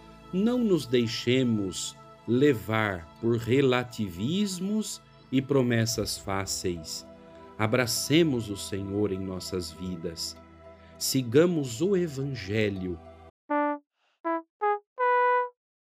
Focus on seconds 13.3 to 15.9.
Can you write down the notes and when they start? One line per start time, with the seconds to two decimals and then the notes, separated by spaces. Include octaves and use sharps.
13.50 D4
14.25 E4
14.62 G#4
14.99 B4